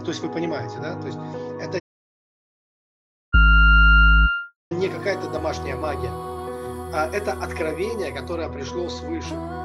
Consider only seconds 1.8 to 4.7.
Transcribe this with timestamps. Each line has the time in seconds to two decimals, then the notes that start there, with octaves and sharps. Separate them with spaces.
3.34 G#1 F6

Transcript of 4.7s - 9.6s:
не какая-то домашняя магия, а это откровение, которое пришло свыше.